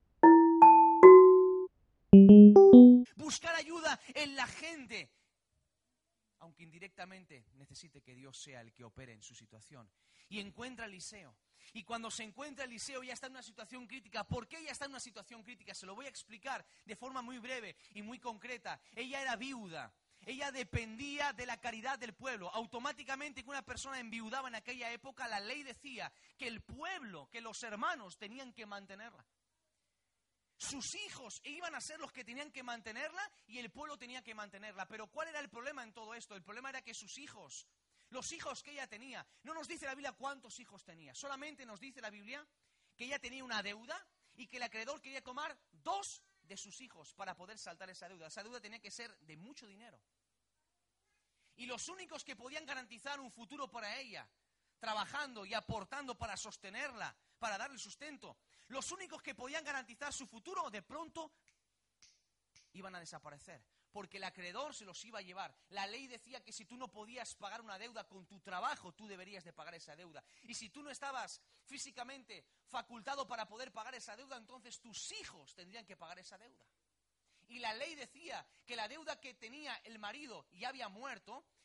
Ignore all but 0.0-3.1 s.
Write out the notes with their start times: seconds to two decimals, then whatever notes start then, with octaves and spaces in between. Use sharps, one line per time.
0.23 E4
0.62 A5
1.03 F#4
2.13 G3
2.29 G#3
2.56 G4
2.73 B3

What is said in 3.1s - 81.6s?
Buscar ayuda en la gente aunque indirectamente necesite que Dios sea el que opere en su situación. Y encuentra a Eliseo. Y cuando se encuentra Eliseo ya está en una situación crítica. ¿Por qué ella está en una situación crítica? Se lo voy a explicar de forma muy breve y muy concreta. Ella era viuda. Ella dependía de la caridad del pueblo. Automáticamente que una persona enviudaba en aquella época, la ley decía que el pueblo, que los hermanos tenían que mantenerla. Sus hijos iban a ser los que tenían que mantenerla y el pueblo tenía que mantenerla. Pero ¿cuál era el problema en todo esto? El problema era que sus hijos, los hijos que ella tenía, no nos dice la Biblia cuántos hijos tenía, solamente nos dice la Biblia que ella tenía una deuda y que el acreedor quería tomar dos de sus hijos para poder saltar esa deuda. Esa deuda tenía que ser de mucho dinero. Y los únicos que podían garantizar un futuro para ella, trabajando y aportando para sostenerla, para darle sustento. Los únicos que podían garantizar su futuro de pronto iban a desaparecer, porque el acreedor se los iba a llevar. La ley decía que si tú no podías pagar una deuda con tu trabajo, tú deberías de pagar esa deuda. Y si tú no estabas físicamente facultado para poder pagar esa deuda, entonces tus hijos tendrían que pagar esa deuda. Y la ley decía que la deuda que tenía el marido ya había muerto,